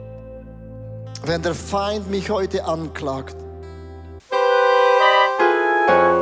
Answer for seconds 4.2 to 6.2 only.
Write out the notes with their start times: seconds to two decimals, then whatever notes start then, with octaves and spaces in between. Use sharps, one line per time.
4.32 G4 B4 C5
5.00 D5 D#5 B5
5.39 E4 F4 G#4 A4 B4 G#5
5.87 F2 C#5 F#5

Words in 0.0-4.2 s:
Wenn der Feind mich heute anklagt,